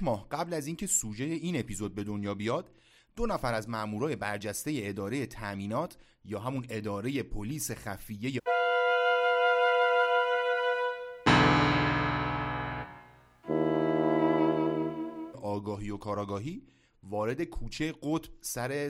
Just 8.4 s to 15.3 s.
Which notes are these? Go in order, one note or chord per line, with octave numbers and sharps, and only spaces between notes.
B4 F5
B1 E2 D3
D#2 E4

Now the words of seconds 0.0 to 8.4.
ماه قبل از اینکه سوژه این اپیزود به دنیا بیاد دو نفر از مامورای برجسته اداره تأمینات یا همون اداره پلیس خفیه